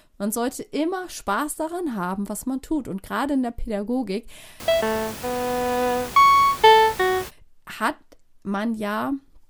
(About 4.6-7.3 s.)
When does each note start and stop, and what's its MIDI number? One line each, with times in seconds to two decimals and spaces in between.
4.68 4.81 76
4.82 5.09 57
5.24 6.04 59
6.16 6.51 85
6.64 6.88 69
6.99 7.19 66